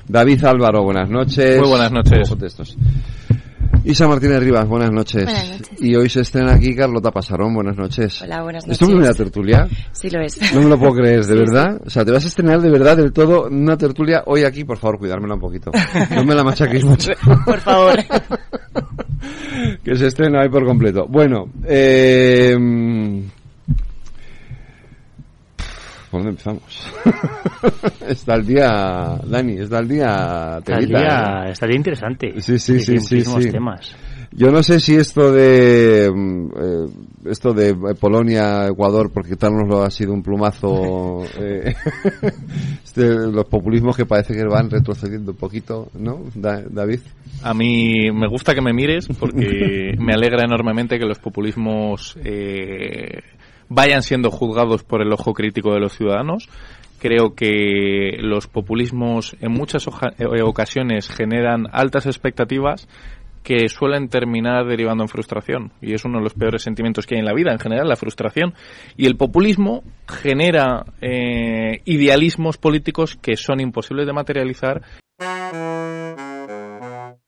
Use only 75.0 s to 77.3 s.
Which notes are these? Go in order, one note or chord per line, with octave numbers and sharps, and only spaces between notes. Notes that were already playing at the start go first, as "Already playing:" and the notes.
F#3
E3
C#3
G#2
B2